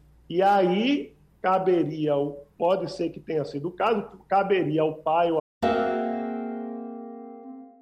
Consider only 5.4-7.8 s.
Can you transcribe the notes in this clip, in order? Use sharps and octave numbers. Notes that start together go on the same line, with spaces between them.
A#3 C4 F#4 G#4 E5